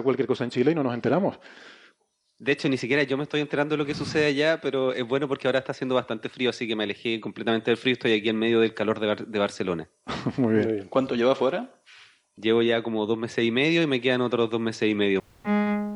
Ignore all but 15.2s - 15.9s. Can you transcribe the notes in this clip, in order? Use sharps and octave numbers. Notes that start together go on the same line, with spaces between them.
G#3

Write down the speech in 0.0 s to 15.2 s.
cualquier cosa en Chile y no nos enteramos. De hecho, ni siquiera yo me estoy enterando de lo que sucede allá, pero es bueno porque ahora está haciendo bastante frío, así que me alejé completamente del frío. Estoy aquí en medio del calor de, Bar- de Barcelona. Muy bien. Muy bien. ¿Cuánto lleva fuera? Llevo ya como dos meses y medio y me quedan otros dos meses y medio